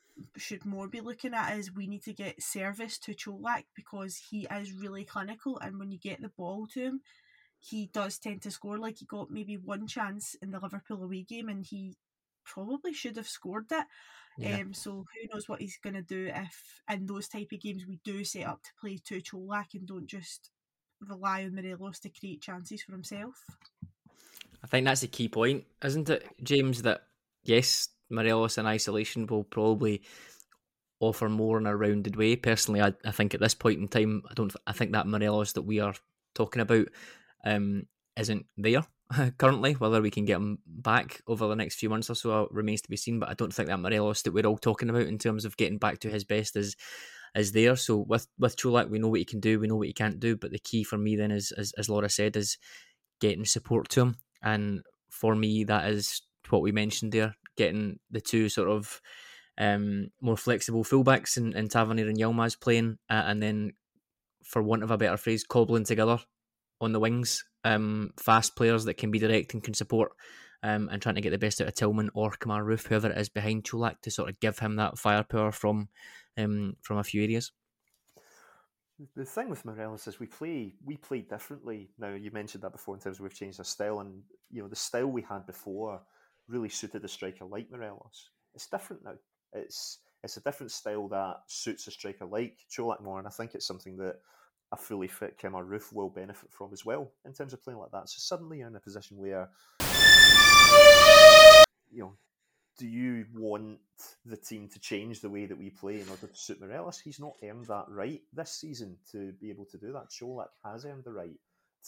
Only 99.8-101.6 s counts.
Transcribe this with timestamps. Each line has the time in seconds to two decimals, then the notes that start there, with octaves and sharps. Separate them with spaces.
99.91 A6
100.34 D6
100.67 D5
100.97 D#5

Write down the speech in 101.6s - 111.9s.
you know, do you want the team to change the way that we play in order to suit Morelos? He's not earned that right this season to be able to do that. Čolak has earned the right